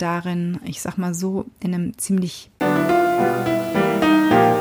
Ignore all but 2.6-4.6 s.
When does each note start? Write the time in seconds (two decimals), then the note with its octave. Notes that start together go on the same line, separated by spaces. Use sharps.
2.61 D3 F#3 B3 D4
2.76 E4
2.89 F4
3.18 B2 G3 B3
3.46 E4
3.74 E3 G3 A#3
4.02 D#4
4.30 A#2 F3 A#3 G4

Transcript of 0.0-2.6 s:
darin, ich sag mal so, in einem ziemlich